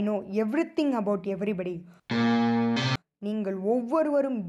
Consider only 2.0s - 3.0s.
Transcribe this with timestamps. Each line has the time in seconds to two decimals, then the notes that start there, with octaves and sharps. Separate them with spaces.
2.11 A#2
2.76 C3